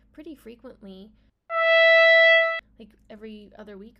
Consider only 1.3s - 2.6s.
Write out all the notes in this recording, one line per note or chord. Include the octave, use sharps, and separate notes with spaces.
E5